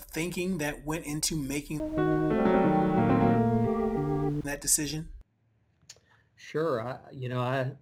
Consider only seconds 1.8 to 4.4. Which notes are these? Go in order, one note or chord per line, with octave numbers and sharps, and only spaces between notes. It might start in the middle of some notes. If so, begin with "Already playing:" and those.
Already playing: D#4
D#3 F#4
A3 C4
G3
F#3
G3
D#3 F#3
A#2 A#3
C4
A#3
A3
G4
D3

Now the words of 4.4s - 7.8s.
that decision? Sure, I, you know, I